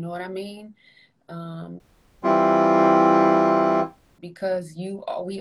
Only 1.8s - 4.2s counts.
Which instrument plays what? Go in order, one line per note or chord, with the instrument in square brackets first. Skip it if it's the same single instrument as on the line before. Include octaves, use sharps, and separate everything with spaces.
[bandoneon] E3 G3 C4 E4 F4